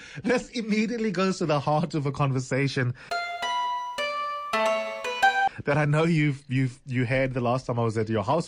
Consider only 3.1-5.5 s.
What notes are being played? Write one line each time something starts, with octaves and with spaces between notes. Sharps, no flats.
F5
B5
D5
A3
C#5
B4
G5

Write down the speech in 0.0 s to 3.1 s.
this immediately goes to the heart of a conversation